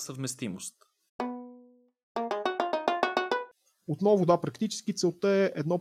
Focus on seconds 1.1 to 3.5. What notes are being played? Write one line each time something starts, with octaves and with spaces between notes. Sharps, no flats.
B3
A#3
G#3
F#4
F4
D#4
F4
F#4
F#4
B4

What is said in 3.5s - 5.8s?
Отново, да, практически целта е едно